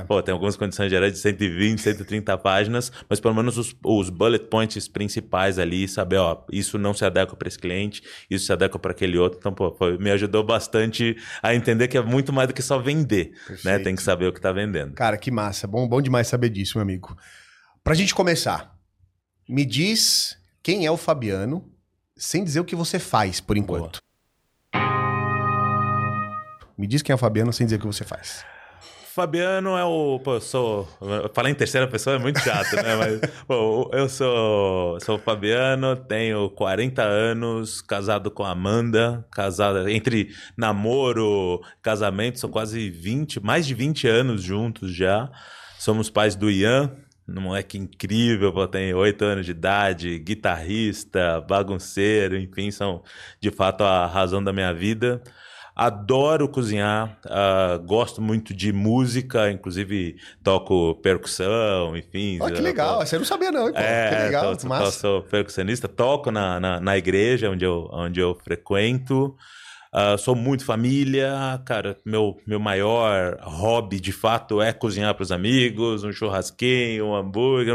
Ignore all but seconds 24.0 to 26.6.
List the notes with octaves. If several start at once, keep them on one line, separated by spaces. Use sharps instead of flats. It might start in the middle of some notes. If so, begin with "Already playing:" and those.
G#2 C3 G#3 D#5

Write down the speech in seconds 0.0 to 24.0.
Pô, tem algumas condições gerais de 120, 130 páginas, mas pelo menos os, os bullet points principais ali, saber, ó, isso não se adequa para esse cliente, isso se adequa para aquele outro. Então, pô, foi, me ajudou bastante a entender que é muito mais do que só vender, Perfeito. né? Tem que saber o que tá vendendo. Cara, que massa. Bom, bom demais saber disso, meu amigo. Pra gente começar, me diz quem é o Fabiano sem dizer o que você faz, por enquanto.